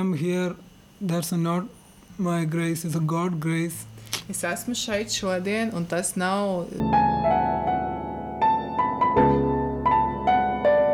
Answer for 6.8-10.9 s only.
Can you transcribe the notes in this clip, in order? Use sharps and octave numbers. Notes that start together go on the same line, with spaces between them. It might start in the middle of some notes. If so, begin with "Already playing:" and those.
Already playing: D2 C#3 E3 A3 A5
G#5
E5
F#5
F#5
A5
B5
B5
C#2 C#3 G#3 B3 A5
B5
A5
F#5
D5